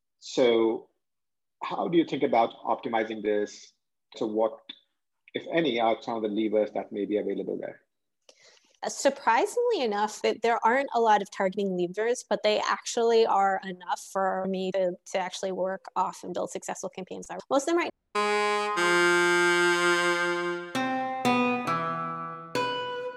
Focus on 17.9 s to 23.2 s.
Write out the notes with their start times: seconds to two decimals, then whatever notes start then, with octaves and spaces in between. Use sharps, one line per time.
18.15 G#3
18.77 F3
20.75 C4
21.25 B3
21.67 E3
22.55 B4